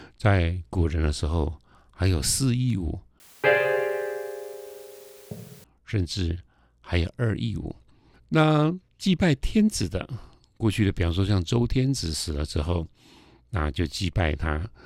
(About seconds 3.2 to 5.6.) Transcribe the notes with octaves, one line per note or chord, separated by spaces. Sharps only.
G4 G#4 C5 D5 F5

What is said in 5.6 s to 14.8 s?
甚至还有二佾舞。那祭拜天子的，过去的，比方说像周天子死了之后。那就祭拜他，